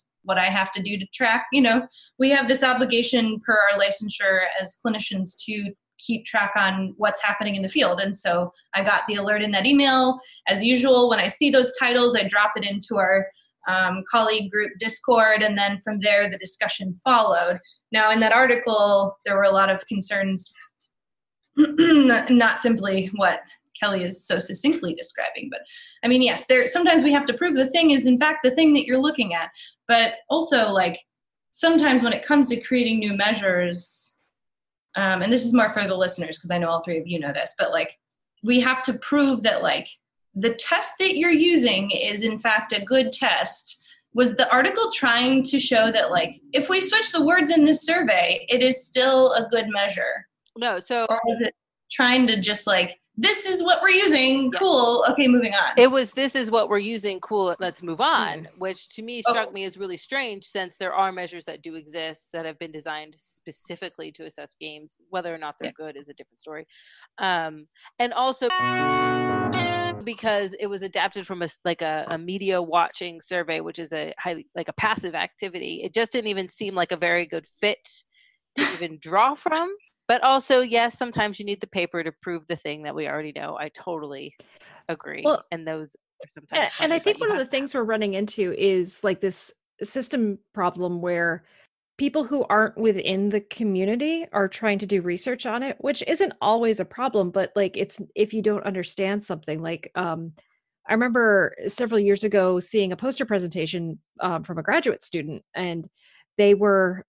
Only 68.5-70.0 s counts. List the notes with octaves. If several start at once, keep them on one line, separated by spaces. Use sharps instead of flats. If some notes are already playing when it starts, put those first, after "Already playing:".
Already playing: F#4
B2
D3
B2
G#2
A#2
F#4
G#2 F4